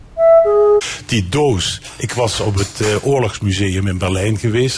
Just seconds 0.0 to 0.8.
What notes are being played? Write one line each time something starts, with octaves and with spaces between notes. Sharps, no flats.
E5
G#4